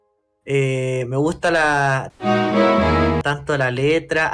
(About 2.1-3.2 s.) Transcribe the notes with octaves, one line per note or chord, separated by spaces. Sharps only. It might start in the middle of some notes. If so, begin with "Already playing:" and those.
A#2 G#3 D#4 F#4
G#3 B3 E4 A#4 C#5
E2 D#3 A#3 E4 G#4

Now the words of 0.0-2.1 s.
Eh, me gusta la,